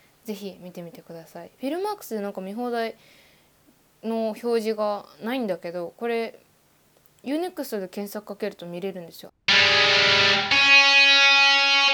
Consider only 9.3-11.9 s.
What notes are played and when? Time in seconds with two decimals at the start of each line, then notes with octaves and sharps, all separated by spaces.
9.49 G3 G#3
10.52 C#4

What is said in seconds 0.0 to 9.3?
ぜひ見てみてください。フィルマークスでなんか見放題の表示がないんだけどこれユネクストで検索かけると見れるんですよ。